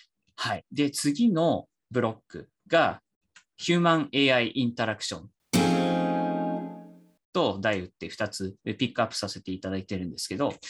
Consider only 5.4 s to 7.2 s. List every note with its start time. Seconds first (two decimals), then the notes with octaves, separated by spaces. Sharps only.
5.53 F3 A3 C4 C#4 D#4 G#4